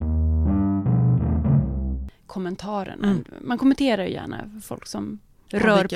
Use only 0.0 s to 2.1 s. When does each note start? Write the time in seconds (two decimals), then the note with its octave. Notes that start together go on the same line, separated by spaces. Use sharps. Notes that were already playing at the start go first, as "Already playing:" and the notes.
0.01 D#2
0.46 G3 D4
0.85 B2 F3
1.18 D#2 A2 A3
1.44 A#2 C#3 F#3 A3
1.59 C2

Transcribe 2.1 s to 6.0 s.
kommentarerna. Mm. Man kommenterar ju gärna folk som rör Avviker.